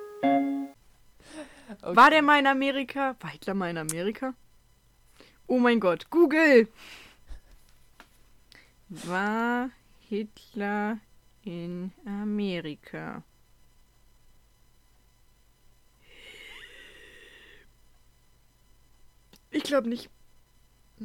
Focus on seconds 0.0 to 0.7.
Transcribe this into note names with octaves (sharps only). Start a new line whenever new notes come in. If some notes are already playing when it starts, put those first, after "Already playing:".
Already playing: G#4
C#4 C#5 F5